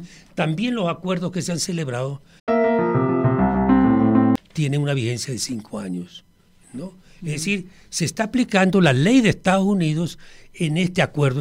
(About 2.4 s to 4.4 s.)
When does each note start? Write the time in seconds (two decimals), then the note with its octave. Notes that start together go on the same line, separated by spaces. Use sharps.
2.48 A#3 E5
2.64 A#3
2.79 F3
2.94 C3
3.09 F3
3.24 C3
3.39 C2
3.54 C2
3.69 C4
3.84 A2
4.00 A2
4.15 C4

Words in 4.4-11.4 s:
tienen una vigencia de cinco años. ¿no? Es decir, se está aplicando la ley de Estados Unidos en este acuerdo.